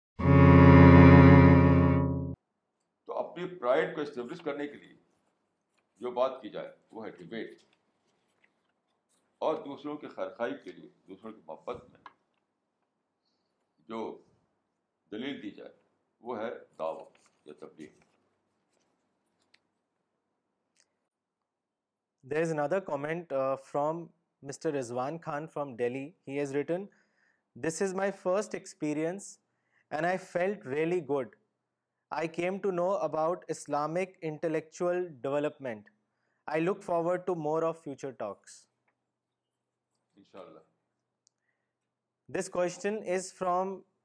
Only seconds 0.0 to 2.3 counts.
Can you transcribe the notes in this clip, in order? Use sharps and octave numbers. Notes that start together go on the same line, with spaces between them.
F2 C#3